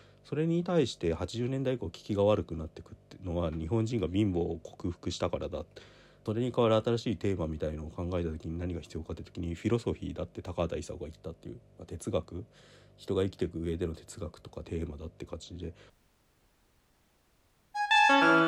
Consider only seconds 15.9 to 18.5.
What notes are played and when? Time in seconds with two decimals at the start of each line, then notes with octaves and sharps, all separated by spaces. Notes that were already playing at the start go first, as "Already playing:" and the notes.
17.75 G#5
17.91 G#5 A5
18.09 C#4
18.21 E3 F6